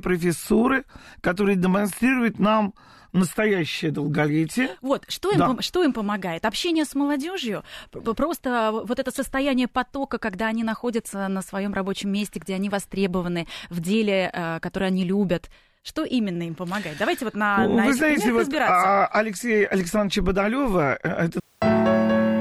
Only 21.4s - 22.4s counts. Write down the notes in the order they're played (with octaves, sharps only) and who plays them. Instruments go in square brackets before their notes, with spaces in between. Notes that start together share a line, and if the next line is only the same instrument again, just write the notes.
[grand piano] A2 F#3 A3 E5
C#5
C#5